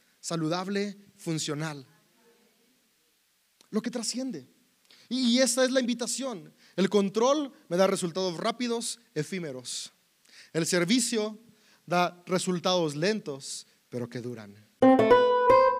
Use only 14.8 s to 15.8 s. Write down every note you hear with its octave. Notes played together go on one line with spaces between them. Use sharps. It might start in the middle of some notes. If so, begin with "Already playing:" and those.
C4
A3
B4
C5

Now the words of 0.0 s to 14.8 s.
saludable, funcional. Lo que trasciende. Y esta es la invitación. El control me da resultados rápidos, efímeros. El servicio da resultados lentos, pero que duran,